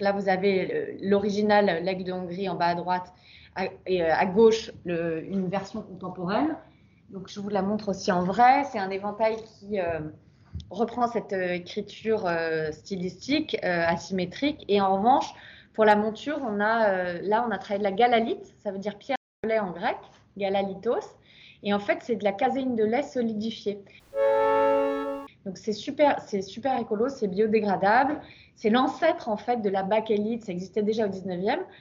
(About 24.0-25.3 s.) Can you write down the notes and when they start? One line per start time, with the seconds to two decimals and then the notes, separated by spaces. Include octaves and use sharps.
24.15 C#4 A4 C#5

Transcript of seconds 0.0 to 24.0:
Là, vous avez l'original l'aigle de Hongrie en bas à droite et euh, à gauche une version contemporaine. Donc, je vous la montre aussi en vrai. C'est un éventail qui euh, reprend cette euh, écriture stylistique asymétrique. Et en revanche, pour la monture, on a là, on a travaillé de la galalite. Ça veut dire pierre en grec, galalitos. Et en fait, c'est de la caséine de lait solidifiée.